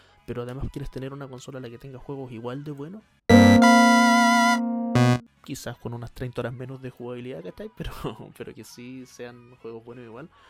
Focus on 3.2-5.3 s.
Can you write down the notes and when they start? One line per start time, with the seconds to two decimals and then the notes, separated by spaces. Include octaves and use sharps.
3.29 G2 A#3 C4 B6
3.62 F5 B5
4.95 B2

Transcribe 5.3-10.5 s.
quizás con unas 30 horas menos de jugabilidad, ¿cachai? Pero, pero que sí sean juegos buenos igual,